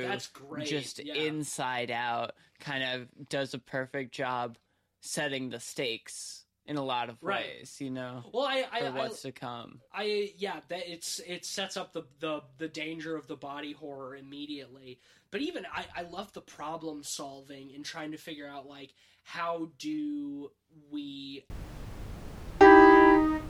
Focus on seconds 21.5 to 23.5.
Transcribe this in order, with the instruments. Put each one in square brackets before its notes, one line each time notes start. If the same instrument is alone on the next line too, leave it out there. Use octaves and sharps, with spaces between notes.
[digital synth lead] D#4 [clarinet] E4 [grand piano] G4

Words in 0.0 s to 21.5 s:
that's great, just yeah. inside out kind of does a perfect job setting the stakes in a lot of Right. ways, you know, well i i, for I, what's to come. I yeah, that it's it sets up the the the danger of the body horror immediately. But even I I love the problem solving and trying to figure out like how do we